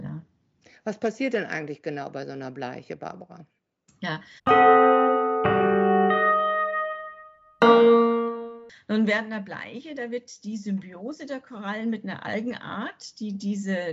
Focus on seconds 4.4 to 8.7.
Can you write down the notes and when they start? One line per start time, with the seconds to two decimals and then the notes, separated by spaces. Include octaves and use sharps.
4.47 C4 A4 F#5 D#6
5.45 G3 F#4
6.10 D#5
7.62 A#3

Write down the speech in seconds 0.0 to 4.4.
Ne? Was passiert denn eigentlich genau bei so einer Bleiche, Barbara? Ja,